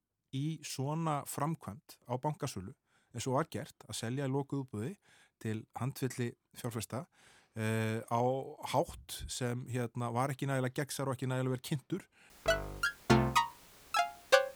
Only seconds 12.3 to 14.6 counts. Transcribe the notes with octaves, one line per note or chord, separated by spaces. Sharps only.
G1 E5 F#6
F6 G6 G#6
C2 C3 A3 F4 F6
A#5 B5 C#6 D#6
F5 G#5 E6
C5 C#5 G5 D6 F#6 G#6